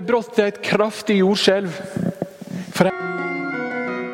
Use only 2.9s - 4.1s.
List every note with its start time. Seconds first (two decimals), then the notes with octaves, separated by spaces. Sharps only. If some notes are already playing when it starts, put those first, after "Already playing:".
Already playing: F#4 F5
3.00 F3
3.18 C#4
3.36 D#3
3.53 B3 F#5
3.70 B3 F5
3.87 F#3 D#5